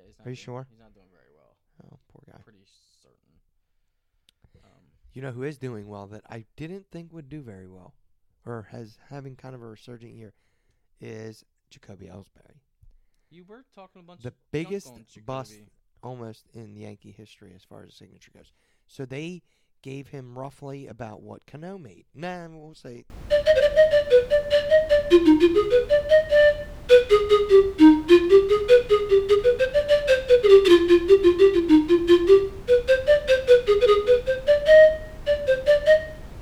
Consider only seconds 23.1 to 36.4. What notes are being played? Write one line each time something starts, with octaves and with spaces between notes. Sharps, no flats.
D5
D#5
C5
D5
D#5
D5
B4
D5
D5
D#5
D5
F4
D#4
F4
G#4
B4
D5
D#5
D5
B4
G#4
G#4
G4
D#4
F4
G4
G#4
B4
G#4
G4
G#4
B4
C5
D5
D5
C5
B4
G#4
G4
G4
F4
F4
G4
F4
G4
F4
D#4
F4
F4
G4
B4
C5
D5
C5
B4
G#4
B4
G#4
B4
C5
D5
D#5
D5
C5
D5
D#5